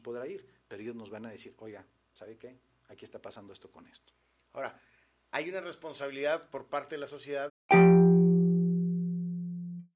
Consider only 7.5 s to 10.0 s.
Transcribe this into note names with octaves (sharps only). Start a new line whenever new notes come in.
F3 G4 G5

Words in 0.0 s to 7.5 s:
podrá ir, pero ellos nos van a decir, oiga, ¿sabe qué? Aquí está pasando esto con esto. Ahora, hay una responsabilidad por parte de la sociedad